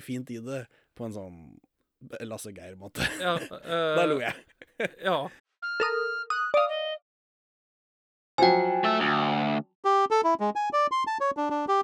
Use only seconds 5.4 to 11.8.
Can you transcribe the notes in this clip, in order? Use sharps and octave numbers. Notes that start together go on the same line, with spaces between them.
F6
A4 A#4 D#6
D#6 F#6
D5 F5 D#6
D#5
F3 F#3 G5 G#5
A3 E5
D2
G4
A4
E4
G#3
G#5
D5
C6
A5
C#5
D4
D4
G4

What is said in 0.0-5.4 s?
fint i det', på en sånn Lasse Geir-måte. Ja, uh, da lo jeg. Ja.